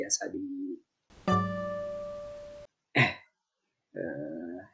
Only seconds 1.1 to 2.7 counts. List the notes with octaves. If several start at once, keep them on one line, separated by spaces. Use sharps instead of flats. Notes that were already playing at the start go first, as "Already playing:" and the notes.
G#2 F#3 D5